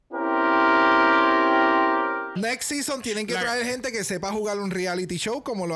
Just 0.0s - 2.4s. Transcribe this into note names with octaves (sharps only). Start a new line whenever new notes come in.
C4 C#4 E4 G4 A#4